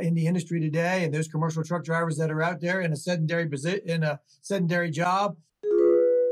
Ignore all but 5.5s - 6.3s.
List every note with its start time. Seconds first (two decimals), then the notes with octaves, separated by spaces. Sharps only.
5.63 G#4
5.71 F4
5.79 B4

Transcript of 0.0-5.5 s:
in the industry today and those commercial truck drivers that are out there in a sedentary position, in a sedentary job,